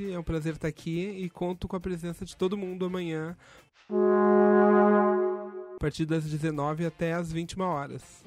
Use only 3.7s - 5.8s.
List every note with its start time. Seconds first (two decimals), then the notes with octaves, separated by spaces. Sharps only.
3.91 G#3 F#4